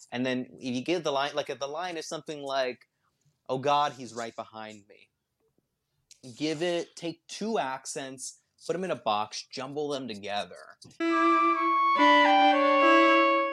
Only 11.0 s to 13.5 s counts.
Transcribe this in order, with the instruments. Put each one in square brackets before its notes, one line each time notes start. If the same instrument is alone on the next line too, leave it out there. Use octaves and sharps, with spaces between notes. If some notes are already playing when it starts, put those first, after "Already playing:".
Already playing: [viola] E4
[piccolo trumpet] D6
C#6
[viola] D4 [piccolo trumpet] B5
[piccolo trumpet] G5
[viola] D4
[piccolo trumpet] C#5
[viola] E4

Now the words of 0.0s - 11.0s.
And then if you give the line, like the line is something like, oh God, he's right behind me. Give it, take two accents, put them in a box, jumble them together,